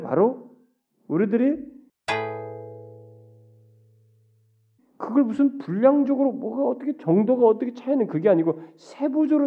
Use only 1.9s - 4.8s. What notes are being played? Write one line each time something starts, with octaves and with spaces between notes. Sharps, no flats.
A2 G#4 B4 G5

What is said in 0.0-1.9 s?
바로 우리들이